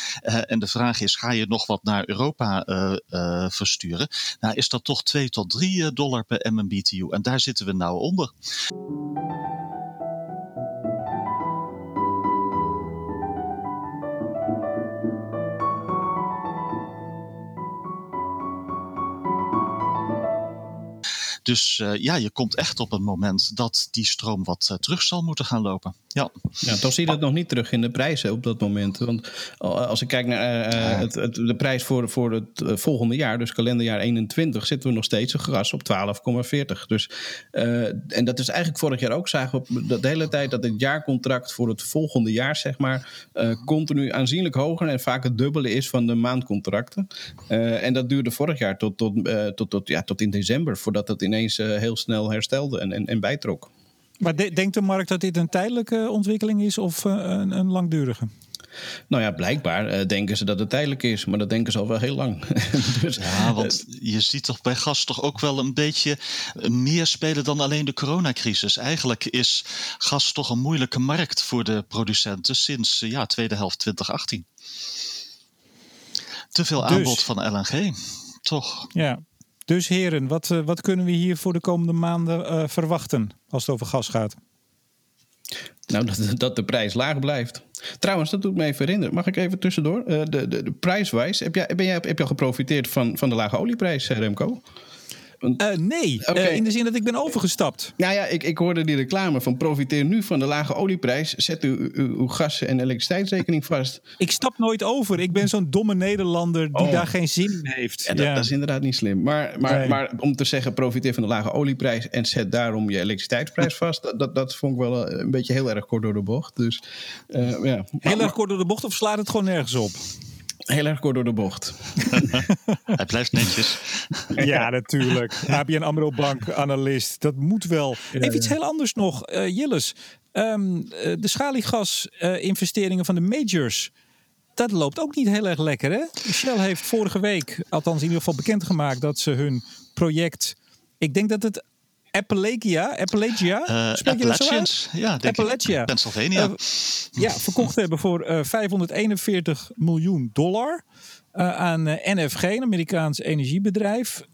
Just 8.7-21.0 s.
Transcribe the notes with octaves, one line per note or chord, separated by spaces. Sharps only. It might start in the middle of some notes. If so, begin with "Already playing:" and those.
Already playing: C#3 F#3
D3
E3 G5
A5
E3 G5
G5
E3 F#5
E3 E5
F#3 F#5
B2 E5
A2 E5
F#5
A5
F#3 G5
B5
E3 B5
F#2
G2 B5
G2 B5
E2 B5
E2
G2 A5
G5
G2 F#5
G5
D3 B5
A5
D3
D5
A2 D5
E5
F#5
A2 E5
D5
A2
A2
E3 D5
E3 C#6
F#3 C#6
C#6
F#3 B5
A5
E3 A5
B5
A2 A5
E3
E3
F#3 B5
F#3 C#6
F#2 B5
F#2 C#6
F#2 C#6
F#2 C#6
F#3 B5
B5
A2 C#6
C#6
E3 B5
A5
A2 D5
E5
E3
E3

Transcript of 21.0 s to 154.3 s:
Dus ja, je komt echt op een moment dat die stroom wat terug zal moeten gaan lopen. Ja. ja, toch zie je dat nog niet terug in de prijzen op dat moment. Want als ik kijk naar uh, het, het, de prijs voor, voor het eh, volgende jaar, dus kalenderjaar 21, zitten we nog steeds een gas op 12,40. Dus, uh, en dat is eigenlijk vorig jaar ook, zagen we de hele tijd dat het jaarcontract voor het volgende jaar, zeg maar, uh, continu aanzienlijk hoger en vaak het dubbele is van de maandcontracten. en dat duurde vorig jaar tot, tot, tot, tot, ja, tot in december, voordat het ineens heel snel herstelde en, en, en bijtrok. Maar de, denkt de markt dat dit een tijdelijke ontwikkeling is of een, een langdurige? Nou ja, blijkbaar uh, denken ze dat het tijdelijk is, maar dat denken ze al wel heel lang. dus, ja, want je ziet toch bij gas toch ook wel een beetje meer spelen dan alleen de coronacrisis. Eigenlijk is gas toch een moeilijke markt voor de producenten sinds ja, tweede helft 2018. Te veel dus- aanbod van LNG, toch? Ja, Dus heren, wat, uh, wat kunnen we hier voor de komende maanden uh, verwachten als het over gas gaat? Nou, dat, dat de prijs laag blijft. Trouwens, dat doet me even herinneren. Mag ik even tussendoor? Uh, de, de, de prijswijs, heb jij, ben jij, heb je al geprofiteerd van, van de lage olieprijs, Remco? Uh, nee, okay. uh, in de zin dat ik ben overgestapt. Nou ja, ik, ik hoorde die reclame van profiteer nu van de lage olieprijs. Zet uw, uw, uw gas- en elektriciteitsrekening vast. Ik stap nooit over. Ik ben zo'n domme Nederlander die oh. daar geen zin in heeft. Ja, dat, ja. dat, is inderdaad niet slim. Maar, maar, nee. maar om te zeggen profiteer van de lage olieprijs en zet daarom je elektriciteitsprijs vast. Dat, dat, dat vond ik wel een beetje heel erg kort door de bocht. Dus, uh, ja. Heel erg kort door de bocht of slaat het gewoon nergens op? Heel erg kort door de bocht. Hij blijft netjes. Ja, natuurlijk. ABN AMRO Bank, analist. Dat moet wel. Even iets heel anders nog. Uh, Jilles, um, de schaliegas-investeringen uh, van de majors... dat loopt ook niet heel erg lekker, hè? Shell heeft vorige week, althans in ieder geval bekendgemaakt... dat ze hun project... Ik denk dat het Appalachia, Appalachia, uh, spreek je dat zo uit? Ja, denk Appalachia. Ik. Pennsylvania. Uh, ja, verkocht hebben voor uh, 541 miljoen dollar aan NFG, een Amerikaans energiebedrijf.